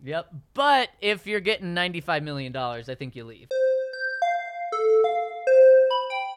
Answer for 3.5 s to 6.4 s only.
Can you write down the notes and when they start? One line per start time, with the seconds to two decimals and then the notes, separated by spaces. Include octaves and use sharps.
3.51 C5
3.93 G6
4.22 F5
4.72 A4
5.04 F5
5.47 C5
5.91 B5
6.10 G5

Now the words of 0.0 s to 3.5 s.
Yep. But if you're getting $95 million, I think you leave.